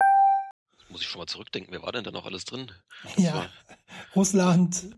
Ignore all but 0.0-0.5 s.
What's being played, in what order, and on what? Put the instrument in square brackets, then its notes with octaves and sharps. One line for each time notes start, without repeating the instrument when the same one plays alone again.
[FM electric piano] G5